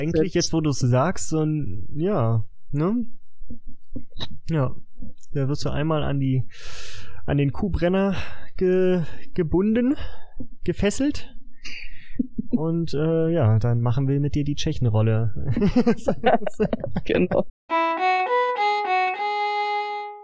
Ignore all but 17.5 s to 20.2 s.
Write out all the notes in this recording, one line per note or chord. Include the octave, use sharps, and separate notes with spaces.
E4
F#4
B4
G#4
F#4
G#4